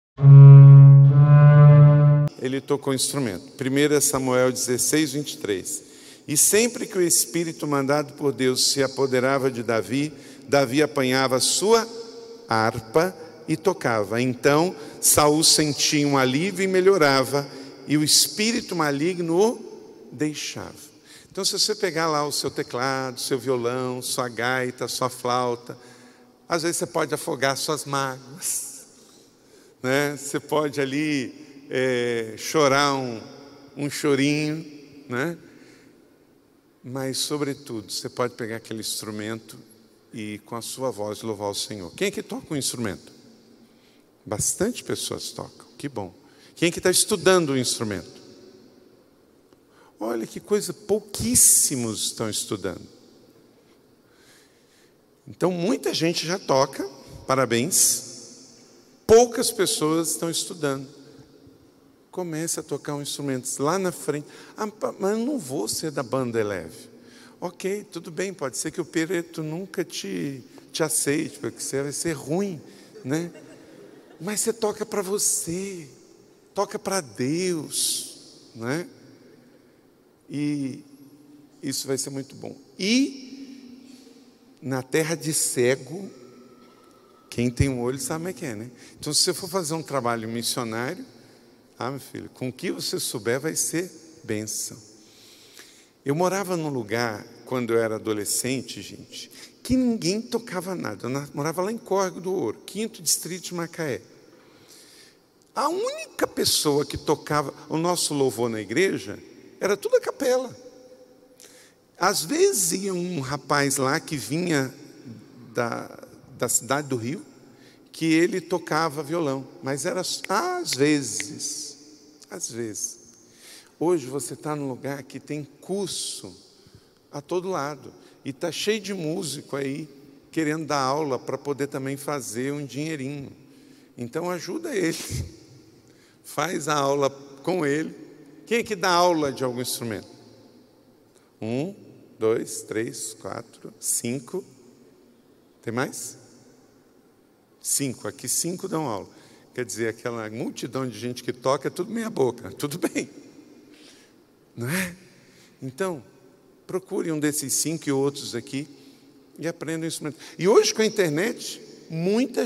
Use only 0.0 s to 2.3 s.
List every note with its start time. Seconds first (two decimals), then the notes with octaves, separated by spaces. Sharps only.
0.20 C#3
1.09 D3